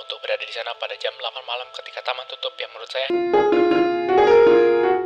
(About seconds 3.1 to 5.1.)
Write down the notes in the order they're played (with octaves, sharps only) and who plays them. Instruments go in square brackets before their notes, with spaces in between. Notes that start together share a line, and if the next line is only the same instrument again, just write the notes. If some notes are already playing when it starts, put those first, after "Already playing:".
Already playing: [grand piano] F4
G#4
F4
F4
F#4
G#4
A#4
F4
F#4